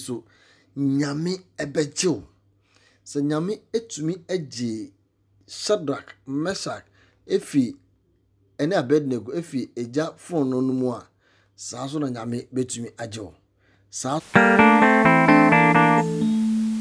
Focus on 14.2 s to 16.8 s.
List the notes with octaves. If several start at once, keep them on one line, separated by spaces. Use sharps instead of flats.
G3 A#3 A4
A3 A#3 D4
A3 C4 A4
E3 C4 E4
A3 C4 D4
E3 A#3 D4
E3 A#3 D4
A4
A3